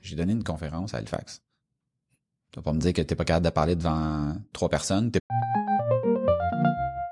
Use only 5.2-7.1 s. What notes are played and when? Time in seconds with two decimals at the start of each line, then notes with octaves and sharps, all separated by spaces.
5.30 A#2 G5
5.42 G5
5.55 G#3 G#5
5.67 G5
5.79 A#2 D5
5.91 C5
6.03 G3 A#3 A#4
6.16 C5
6.28 F2 D5
6.40 F5
6.52 D3 F3 A#3 F5
6.65 F5
6.77 C2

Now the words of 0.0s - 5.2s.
j'ai donné une conférence à Halifax. Tu vas pas me dire que t'es pas capable de parler devant trois personnes, t'es